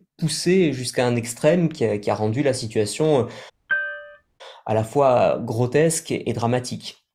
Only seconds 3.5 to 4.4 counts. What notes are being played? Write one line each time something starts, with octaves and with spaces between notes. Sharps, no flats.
D5 D#6 G6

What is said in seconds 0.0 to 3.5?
poussé jusqu'à un extrême qui a, rendu la situation